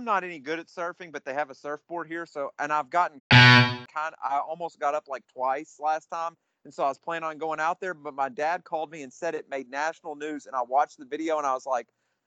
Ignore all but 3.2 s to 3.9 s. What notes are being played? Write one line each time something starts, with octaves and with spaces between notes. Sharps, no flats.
B2